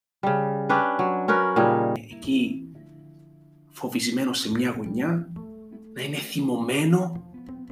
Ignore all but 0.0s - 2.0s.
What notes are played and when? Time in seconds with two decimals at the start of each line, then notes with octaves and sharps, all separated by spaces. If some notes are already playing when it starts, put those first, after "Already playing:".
0.23 C#3 G3
0.69 C#4 D4 G4 B4
0.99 F#3
1.28 C#4 F#4 A#4 B4
1.56 A#2 C#3 G3 D#4